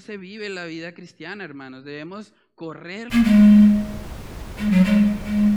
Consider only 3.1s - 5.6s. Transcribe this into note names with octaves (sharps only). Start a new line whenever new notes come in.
A#3
G#3
G#3
F#3
G#3
G#3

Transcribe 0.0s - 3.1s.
se vive la vida cristiana, hermanos. Debemos correr